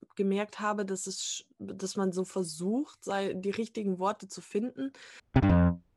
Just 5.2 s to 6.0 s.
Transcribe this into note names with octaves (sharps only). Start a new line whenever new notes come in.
C3
G2
F2